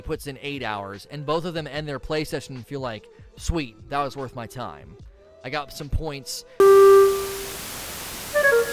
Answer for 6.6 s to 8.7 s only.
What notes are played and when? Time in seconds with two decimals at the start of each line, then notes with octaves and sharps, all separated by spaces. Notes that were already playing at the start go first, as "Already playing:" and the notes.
Already playing: G4
8.35 D5
8.43 C#5
8.52 A#4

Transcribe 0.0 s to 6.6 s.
puts in eight hours, and both of them end their play session and feel like, sweet, that was worth my time. I got some points